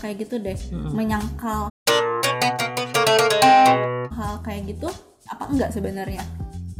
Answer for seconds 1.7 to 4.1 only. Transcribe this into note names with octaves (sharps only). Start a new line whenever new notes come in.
A#2 D4
B2 C#4
B3
B2 A#3
B3
A2 A#3
A3
A#3
G#3
C4
B2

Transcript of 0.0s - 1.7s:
kayak gitu deh menyangkal